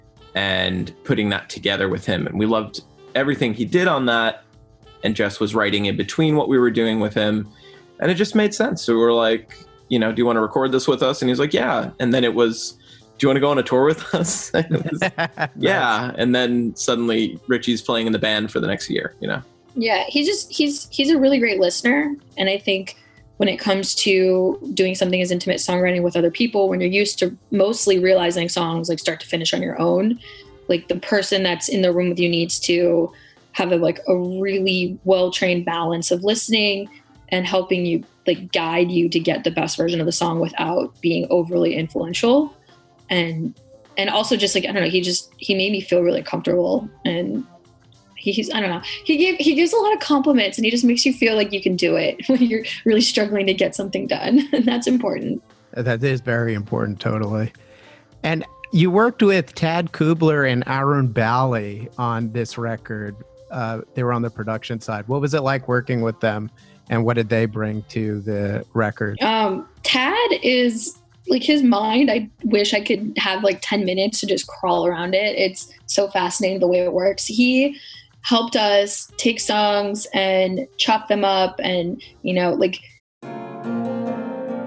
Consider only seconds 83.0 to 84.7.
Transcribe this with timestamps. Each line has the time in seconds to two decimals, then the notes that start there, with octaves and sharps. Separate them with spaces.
83.22 C#3 F#3 A3 F4
83.64 A#2 F3 A#3 F4
83.85 C4
84.06 D#3 F#3 A3 C4
84.48 A#2 F3 A#3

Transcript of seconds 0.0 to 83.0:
and putting that together with him. And we loved everything he did on that. And Jess was writing in between what we were doing with him and it just made sense. So we were like, you know, do you want to record this with us? And he's like, yeah. And then it was, do you want to go on a tour with us? was, yeah. And then suddenly Richie's playing in the band for the next year, you know? Yeah. He's just, he's, he's a really great listener. And I think when it comes to doing something as intimate songwriting with other people, when you're used to mostly realizing songs like start to finish on your own, like the person that's in the room with you needs to have a, like a really well trained balance of listening and helping you like guide you to get the best version of the song without being overly influential. And and also just like i don't know he just he made me feel really comfortable and he's i don't know he gave he gives a lot of compliments and he just makes you feel like you can do it when you're really struggling to get something done and that's important that is very important totally and you worked with tad kubler and arun bali on this record uh, they were on the production side what was it like working with them and what did they bring to the record? Um, Tad is like his mind. I wish I could have like 10 minutes to just crawl around it. It's so fascinating the way it works. He helped us take songs and chop them up and, you know, like